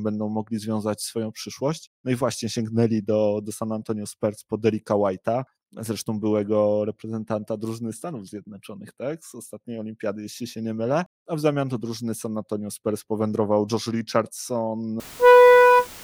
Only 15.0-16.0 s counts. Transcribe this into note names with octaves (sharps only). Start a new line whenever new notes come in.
B4